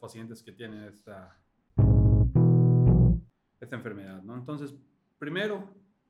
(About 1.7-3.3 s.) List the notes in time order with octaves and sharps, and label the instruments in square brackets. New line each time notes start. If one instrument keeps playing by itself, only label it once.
[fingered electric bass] A#1 C3 [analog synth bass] G#2
[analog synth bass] B2 [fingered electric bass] E3
[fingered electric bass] A#1 E3 F#3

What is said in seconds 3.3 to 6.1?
esta enfermedad. ¿no? Entonces, primero,